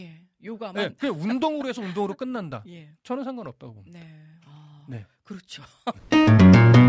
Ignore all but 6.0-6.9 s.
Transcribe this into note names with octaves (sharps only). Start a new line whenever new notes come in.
D#4
A2
F#2
A#2
B2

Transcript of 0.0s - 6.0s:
네, 요가만. 그냥 운동으로 해서 운동으로 끝난다. 예. 저는 상관없다고 봅니다. 네. 아. 네. 그렇죠.